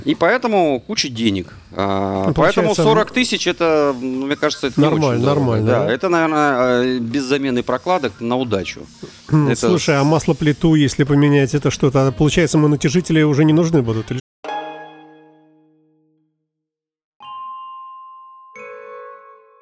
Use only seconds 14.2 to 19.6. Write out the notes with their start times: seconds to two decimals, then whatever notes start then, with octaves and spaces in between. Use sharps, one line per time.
14.44 D#3 G#5
17.20 G#5 C6 F7
18.56 A4 B4 C#5 C#7 D#7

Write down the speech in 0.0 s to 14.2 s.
И поэтому куча денег. А, ну, поэтому 40 тысяч это, ну, мне кажется, это нормально, не очень нормально. Да, да, это, наверное, э, без замены прокладок на удачу. это... Слушай, а маслоплиту, если поменять это что-то, получается, мы натяжители уже не нужны будут или